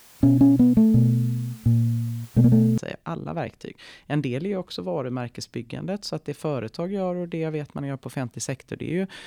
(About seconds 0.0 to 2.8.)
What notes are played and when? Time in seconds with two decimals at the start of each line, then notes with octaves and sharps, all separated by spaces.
0.23 B2 C#4
0.41 C#4
0.59 B3
0.77 A3
0.94 B2
1.66 A#2
2.36 B2 A3
2.44 A#3
2.52 A3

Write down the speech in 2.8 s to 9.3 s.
säga, alla verktyg. En del är också varumärkesbyggandet, så att det företag gör och det jag vet man gör på offentlig sektor, det är ju